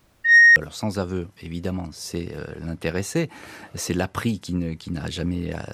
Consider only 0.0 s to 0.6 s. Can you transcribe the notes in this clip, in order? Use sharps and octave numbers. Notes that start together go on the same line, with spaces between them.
A#6